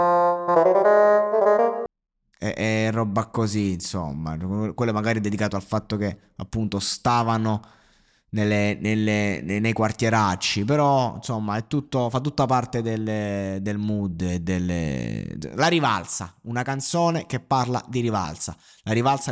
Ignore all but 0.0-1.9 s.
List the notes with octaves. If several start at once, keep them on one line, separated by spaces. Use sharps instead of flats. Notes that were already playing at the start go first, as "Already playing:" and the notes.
Already playing: F3
F3
E3
F#3
G3
G#3
A3
G3
G#3
A#3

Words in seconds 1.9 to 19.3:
E, e roba così, insomma. Quello magari dedicato al fatto che appunto stavano nelle, nelle, nei quartieracci. Però, insomma, tutto, fa tutta parte del, del mood delle... La rivalsa, una canzone che parla di rivalsa. La rivalsa